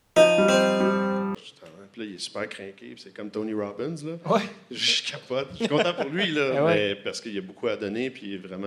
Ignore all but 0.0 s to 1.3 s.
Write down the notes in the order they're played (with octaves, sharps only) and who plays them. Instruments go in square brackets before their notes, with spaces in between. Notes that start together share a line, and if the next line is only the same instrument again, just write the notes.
[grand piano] F3 [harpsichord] D#4
[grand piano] G3
[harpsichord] C4
[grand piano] G3